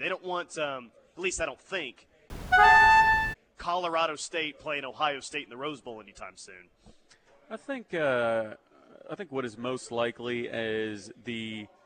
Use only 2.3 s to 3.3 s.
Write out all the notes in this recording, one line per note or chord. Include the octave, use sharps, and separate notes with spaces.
F#5
G#4
A5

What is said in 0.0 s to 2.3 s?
They don't want, um, at least I don't think,